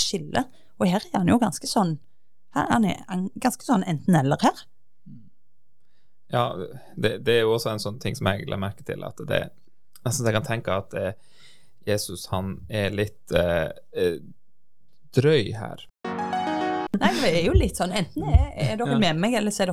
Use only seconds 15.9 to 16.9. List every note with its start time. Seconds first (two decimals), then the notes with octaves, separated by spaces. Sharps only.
16.04 G#1 F#2 F#3 A#3 F#4
16.19 G#5
16.33 F#5
16.47 D#4
16.61 F#4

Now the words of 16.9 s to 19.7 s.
Nei, det er jo litt sånn, enten er, er dere med meg, eller så er